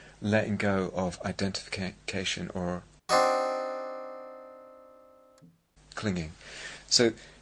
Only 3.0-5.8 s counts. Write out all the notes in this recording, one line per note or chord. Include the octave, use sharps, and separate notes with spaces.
C4 D4 D#4 F#4